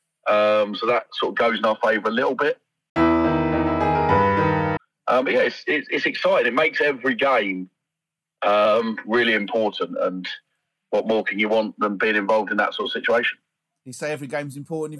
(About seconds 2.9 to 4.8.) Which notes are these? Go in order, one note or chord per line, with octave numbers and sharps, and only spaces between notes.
E2 E4
D#3 E4
E2 D#4
E4
D#3 G#4
A#4
G2 B4
D#3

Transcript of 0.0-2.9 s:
Um, so that sort of goes in our favour a little bit.